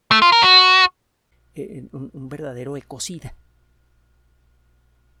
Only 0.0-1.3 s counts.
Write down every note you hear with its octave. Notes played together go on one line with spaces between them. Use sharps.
A3
F4
A#4
F#4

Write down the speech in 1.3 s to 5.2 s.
eh, un, un, verdadero ecocida.